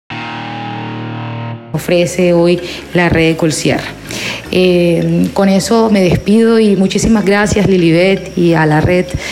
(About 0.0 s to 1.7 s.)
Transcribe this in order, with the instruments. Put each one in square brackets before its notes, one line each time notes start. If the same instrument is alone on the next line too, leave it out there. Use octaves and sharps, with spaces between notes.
[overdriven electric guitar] A#2 D#3